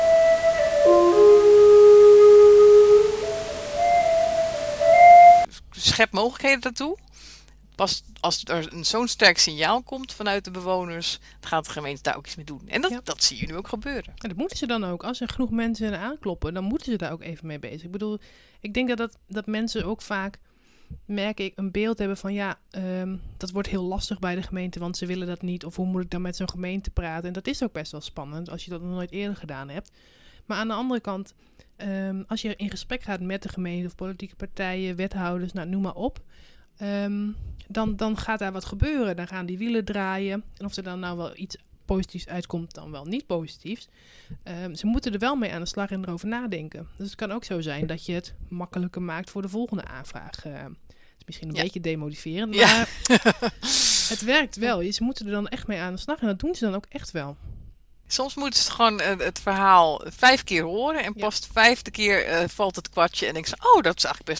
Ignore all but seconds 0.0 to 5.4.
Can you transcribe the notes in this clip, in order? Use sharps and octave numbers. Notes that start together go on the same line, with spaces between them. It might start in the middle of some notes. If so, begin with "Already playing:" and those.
Already playing: E5
E5
D5
F4
G#4
G#4
G#4
A4
E5
D5
F5
E5
E5
D5
D5
E5
F5